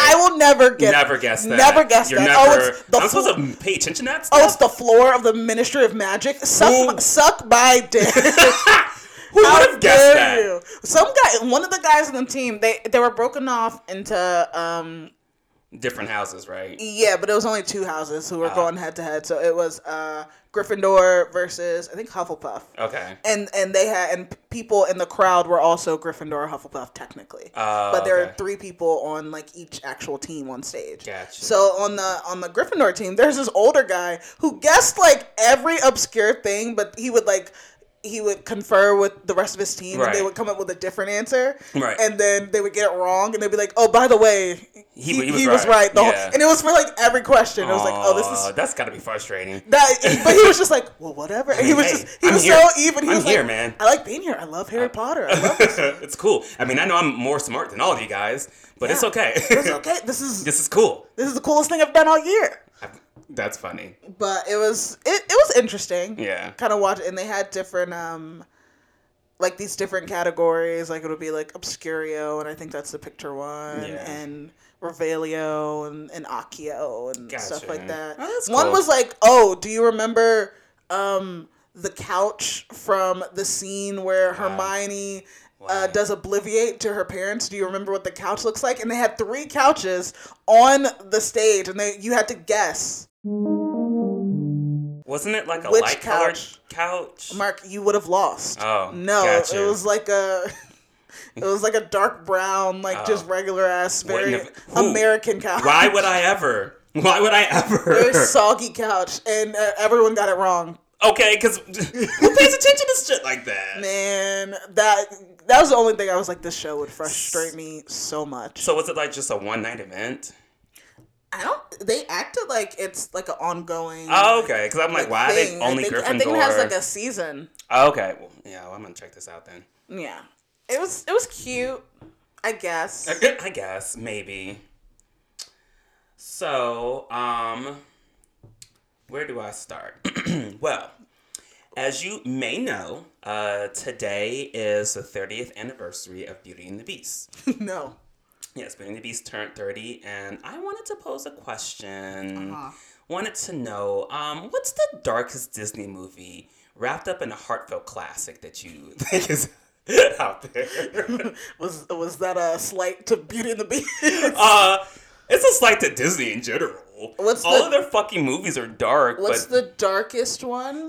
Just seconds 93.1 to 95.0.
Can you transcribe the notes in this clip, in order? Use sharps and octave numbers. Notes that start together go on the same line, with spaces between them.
G#3
D#4
D#4
A#3
A#3
G3
D3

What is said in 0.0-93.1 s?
I will never get never guess that. Never guess You're that. Never, oh, it's the I'm flo- supposed to pay attention to that. Stuff? Oh, it's the floor of the Ministry of Magic. Suck, Who- suck my dick. Who would have guessed that? you? Some guy, one of the guys on the team, they they were broken off into um Different houses, right? yeah, but it was only two houses who were Uh-huh. going head to head. So it was uh Gryffindor versus I think Hufflepuff. Okay. And and they had and people in the crowd were also Gryffindor Hufflepuff technically. Oh, but there okay. are three people on like each actual team on stage. Gotcha. So on the on the Gryffindor team, there's this older guy who guessed like every obscure thing, but he would like he would confer with the rest of his team and they would come up with a different answer. Right. And then they would get it wrong and they'd be like, Oh, by the way, He- he, he he was was, right. right. the whole- and it was for like every question. It was like, Oh, this is that's got to be frustrating. that but he was just like, Well, whatever. And he was Hey, just he I'm was here. so even. He I'm was here, like, man. I like being here. I love Harry Potter. I love this. it's cool. I mean, I know I'm more smart than all of you guys, but it's okay. It's okay. This is this is cool. this is the coolest thing I've done all year. I- That's funny. but it was it, it was interesting Yeah. kind of watch and they had different um like these different categories like it would be like obscurio and i think that's the picture one Yeah. and revelio and, and accio and stuff like that Oh, that's one was like oh do you remember um the couch from the scene where hermione uh, does obliviate to her parents. Do you remember what the couch looks like? And they had three couches on the stage, and they you had to guess.